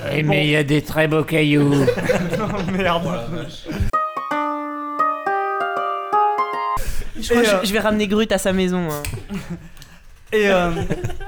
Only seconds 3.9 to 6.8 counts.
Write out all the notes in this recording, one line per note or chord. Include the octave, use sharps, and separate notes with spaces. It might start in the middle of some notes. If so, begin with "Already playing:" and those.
D#5
C#6
D4
D#5
G4
F5
D5
G#4
C6
A#5